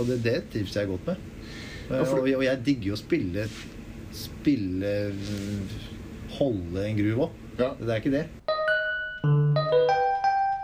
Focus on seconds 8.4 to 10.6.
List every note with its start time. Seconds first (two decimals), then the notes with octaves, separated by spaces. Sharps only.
8.48 D#5
8.68 F#6
9.24 D3
9.56 D#5
9.72 B4
9.89 G5
10.24 G5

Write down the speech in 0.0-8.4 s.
Og det, det trives jeg godt med. Og, og jeg digger jo å spille Spille Holde en groove òg. Ja. Det er ikke det.